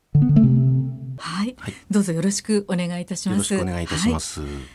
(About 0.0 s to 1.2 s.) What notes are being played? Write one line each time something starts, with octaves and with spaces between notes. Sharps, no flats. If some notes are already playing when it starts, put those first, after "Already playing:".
D3
B3
D3
A3
C3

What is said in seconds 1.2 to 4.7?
はい、はい、どうぞよろしくお願いいたします。よろしくお願いいたします、はい、